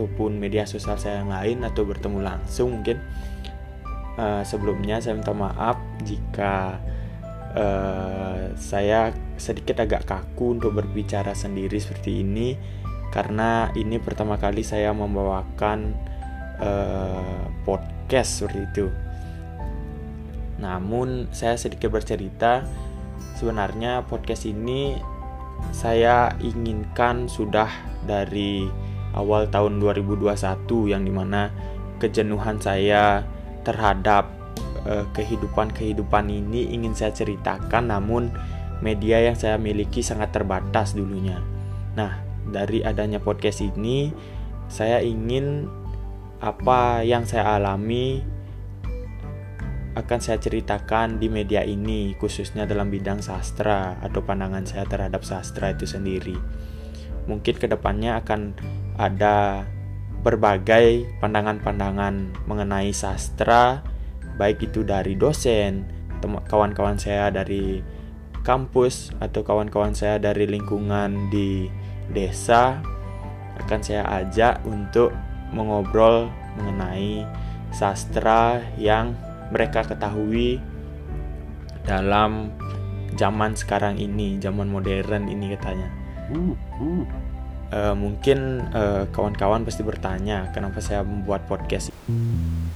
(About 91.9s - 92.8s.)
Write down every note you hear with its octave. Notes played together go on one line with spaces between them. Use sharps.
A#2
E2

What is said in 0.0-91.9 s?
ataupun media sosial saya yang lain atau bertemu langsung mungkin. Uh, sebelumnya saya minta maaf jika uh, saya sedikit agak kaku untuk berbicara sendiri seperti ini karena ini pertama kali saya membawakan uh, podcast seperti itu. Namun saya sedikit bercerita sebenarnya podcast ini saya inginkan sudah dari awal tahun 2021 yang di mana kejenuhan saya terhadap kehidupan-kehidupan ini ingin saya ceritakan namun media yang saya miliki sangat terbatas dulunya. Nah, dari adanya podcast ini saya ingin apa yang saya alami akan saya ceritakan di media ini khususnya dalam bidang sastra atau pandangan saya terhadap sastra itu sendiri. Mungkin ke depannya akan ada berbagai pandangan-pandangan mengenai sastra baik itu dari dosen, kawan-kawan saya dari kampus atau kawan-kawan saya dari lingkungan di desa akan saya ajak untuk mengobrol mengenai sastra yang mereka ketahui dalam zaman sekarang ini, zaman modern ini katanya. Uh, mungkin kawan kawan-kawan pasti bertanya kenapa saya membuat podcast